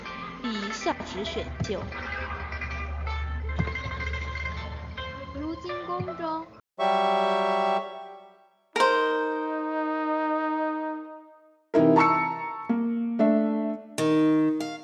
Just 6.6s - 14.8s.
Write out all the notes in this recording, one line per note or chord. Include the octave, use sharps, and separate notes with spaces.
F#3 G3 G4 E5 C#6
D#4 A#4 C5
C3 E3 D#4 E4 A#4
A5 A#5 C#6 E6 C#7
A#3
A3 D4 E5
D#3
F5